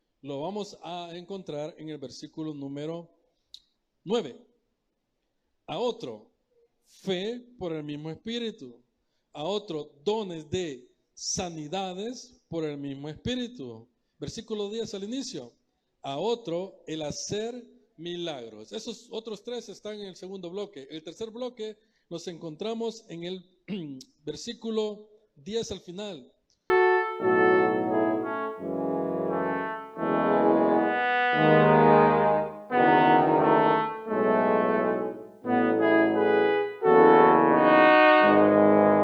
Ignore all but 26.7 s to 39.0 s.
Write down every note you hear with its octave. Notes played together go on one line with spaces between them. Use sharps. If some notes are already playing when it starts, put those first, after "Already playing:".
Already playing: F#4 A4
B1 A2 F#3 F#4 A4
E4 G#4
A3 C#4
F#2 C#3 E3 G#3
A3
F#1 E2 C#3 E3 G#3 A3
B3
D#2 D#3 G#3
F#1 E2 D#3 B3
A3
B1 A2 G#3 A3
A1 A2 F#3 B3
E4 G#4
G#4 B4
F#1 E2 C#3 F#4 A4
D#4 F#4
G#1 G#2 E3 G#3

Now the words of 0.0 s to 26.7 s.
lo vamos a encontrar en el versículo número 9. A otro, fe por el mismo espíritu. A otro, dones de sanidades por el mismo espíritu. Versículo 10 al inicio. A otro, el hacer milagros. Esos otros tres están en el segundo bloque. El tercer bloque nos encontramos en el versículo 10 al final